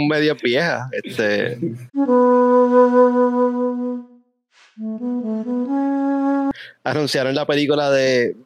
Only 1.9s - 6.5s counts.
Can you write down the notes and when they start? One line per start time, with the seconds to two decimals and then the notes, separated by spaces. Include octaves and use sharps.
1.95 C#4
2.07 B3
4.77 A3
4.99 B3
5.22 A3
5.45 B3
5.67 C#4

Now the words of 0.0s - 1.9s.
medio viejas. Este,